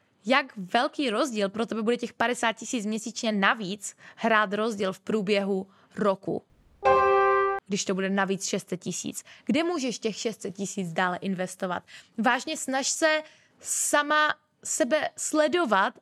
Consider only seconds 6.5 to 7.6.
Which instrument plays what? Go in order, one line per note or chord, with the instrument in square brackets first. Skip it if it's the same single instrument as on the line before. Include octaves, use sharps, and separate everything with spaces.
[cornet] G4 [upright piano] C5 G5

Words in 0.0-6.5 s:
Jak velký rozdíl pro tebe bude těch 50 tisíc měsíčně navíc hrát rozdíl v průběhu roku,